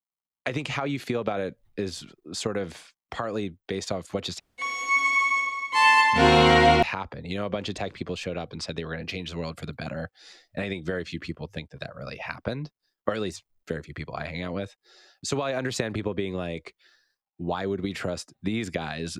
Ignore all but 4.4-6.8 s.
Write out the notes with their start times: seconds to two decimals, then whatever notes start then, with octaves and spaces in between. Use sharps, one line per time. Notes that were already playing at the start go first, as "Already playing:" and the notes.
4.60 C#6
5.73 A5 C6
6.15 D#2 C4 F#4 A#4 F5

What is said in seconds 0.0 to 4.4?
I think how you feel about it is sort of partly based off what just